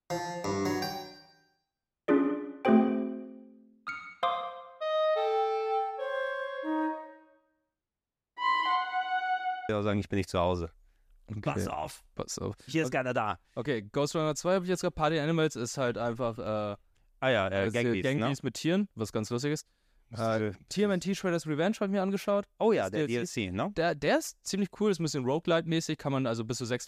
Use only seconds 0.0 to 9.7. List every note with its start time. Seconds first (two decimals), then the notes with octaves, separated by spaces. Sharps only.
0.10 F3
0.44 G2
0.65 F#3
0.82 G5
2.08 C#4 D4 F4 G#4 D5
2.65 A3 C4 F#4 G#4 C5 G5
3.87 D#6 F6 C#7
4.23 C5 F5 C6 D6 D#6
4.81 D#5
5.16 A4 G5
5.99 C5 C#5
6.63 D#4
8.38 B5 C6
8.69 F#5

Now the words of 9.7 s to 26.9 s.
ich auch sagen, ich bin nicht zu Hause. Pass auf, pass auf. hier ist keiner da. Okay, Ghost Runner 2 habe ich jetzt gerade. Party Animals ist halt einfach äh, Ah ja, äh, ist Gangbeast, Gang ne? Mit Tieren, was ganz lustig ist. Äh, Äh, TMNT Shredder's Revenge habe ich mir angeschaut. Oh ja, der DLC. DLC, ne? Der, der ist ziemlich cool, ist ein bisschen Roguelite-mäßig, kann man also bis zu sechs